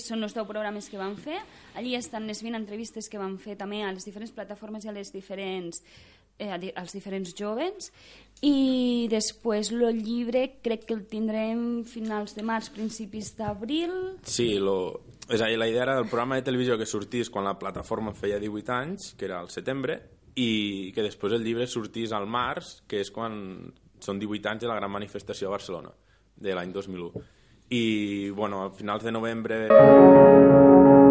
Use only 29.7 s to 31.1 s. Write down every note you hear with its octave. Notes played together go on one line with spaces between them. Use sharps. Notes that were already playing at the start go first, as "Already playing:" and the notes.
Already playing: A3 C#5 D#5
C#3
F#3
C#3
A3
C#3
F#3
C#3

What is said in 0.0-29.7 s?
són els 10 programes que van fer. Allí estan les 20 entrevistes que van fer també a les diferents plataformes i a les diferents eh, als diferents jovens i després el llibre crec que el tindrem finals de març, principis d'abril. Sí, lo, és a dir, la idea era del programa de televisió que sortís quan la plataforma feia 18 anys, que era al setembre i que després el llibre sortís al març, que és quan són 18 anys de la gran manifestació a Barcelona de l'any 2001 i bueno, a finals de novembre